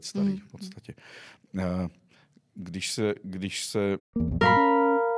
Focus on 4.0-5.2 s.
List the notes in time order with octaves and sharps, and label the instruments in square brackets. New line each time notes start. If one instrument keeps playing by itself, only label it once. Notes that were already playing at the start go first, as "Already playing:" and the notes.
[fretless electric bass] E2 A#3
A#1 E2
[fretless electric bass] G2 A#2 F#3 [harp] A#4 F5 B5
[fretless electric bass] C#4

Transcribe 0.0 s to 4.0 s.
starý mm. v podstatě. A, když se, když se